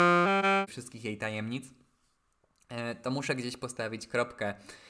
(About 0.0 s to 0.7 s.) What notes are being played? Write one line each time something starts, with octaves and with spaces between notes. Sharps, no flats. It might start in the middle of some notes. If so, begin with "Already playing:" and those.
Already playing: F3
G3
G3